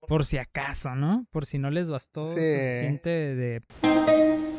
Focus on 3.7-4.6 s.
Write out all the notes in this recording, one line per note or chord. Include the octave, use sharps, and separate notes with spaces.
C4 D#4
D#4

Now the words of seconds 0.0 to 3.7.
Por si acaso, ¿no? Por si no les bastó Sí. suficiente de...